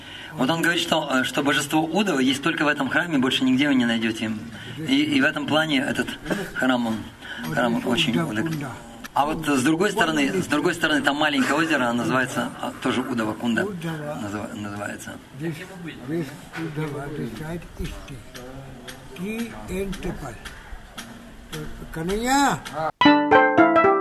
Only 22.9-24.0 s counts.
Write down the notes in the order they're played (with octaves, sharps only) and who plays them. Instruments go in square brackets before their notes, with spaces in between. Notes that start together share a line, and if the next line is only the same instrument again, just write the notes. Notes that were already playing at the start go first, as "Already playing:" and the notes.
[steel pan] B5
D4 A5
A4 C5 G5
E4 F5
E5
G4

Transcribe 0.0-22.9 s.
Вот он говорит, что, э, что божество Удова есть только в этом храме, больше нигде вы не найдете. И, и в этом плане этот храм, он, храм очень удак. А вот с другой стороны, с другой стороны, там маленькое озеро, называется а, тоже Удова Кунда называется. Kanaya,